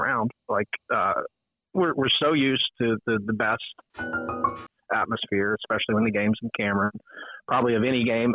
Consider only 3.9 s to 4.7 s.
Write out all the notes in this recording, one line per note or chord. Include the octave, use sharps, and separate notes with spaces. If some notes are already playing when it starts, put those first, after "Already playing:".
F#6
F6
D#6
C#6